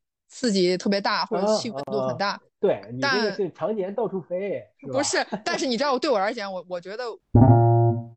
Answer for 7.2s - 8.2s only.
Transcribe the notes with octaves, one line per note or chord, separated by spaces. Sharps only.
A#2
C3
A#2